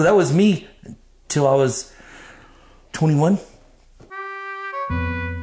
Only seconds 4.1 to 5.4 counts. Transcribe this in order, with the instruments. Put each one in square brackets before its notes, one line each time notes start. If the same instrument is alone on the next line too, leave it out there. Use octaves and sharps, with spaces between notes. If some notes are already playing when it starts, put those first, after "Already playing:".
[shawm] G4
C#5
[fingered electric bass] F2 B3 C4 [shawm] B4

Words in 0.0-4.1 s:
that was me till I was 21.